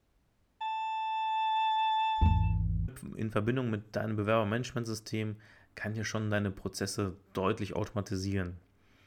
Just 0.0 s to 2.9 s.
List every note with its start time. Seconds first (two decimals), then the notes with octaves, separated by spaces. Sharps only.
0.61 A5
2.21 G#1 E2